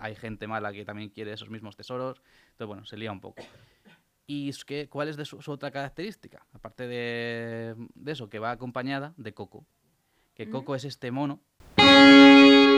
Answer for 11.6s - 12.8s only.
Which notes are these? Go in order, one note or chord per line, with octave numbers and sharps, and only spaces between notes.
C#4 G#4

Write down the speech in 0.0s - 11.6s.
hay gente mala que también quiere esos mismos tesoros, entonces bueno, se lía un poco. ¿Y es que, cuál es de su, su otra característica? Aparte de, de eso, que va acompañada de Coco. Que Mm. Coco es este mono